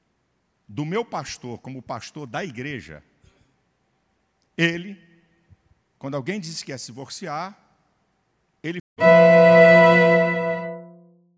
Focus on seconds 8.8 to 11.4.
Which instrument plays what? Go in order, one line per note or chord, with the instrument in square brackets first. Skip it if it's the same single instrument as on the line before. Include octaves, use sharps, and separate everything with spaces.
[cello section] F3 B4 E5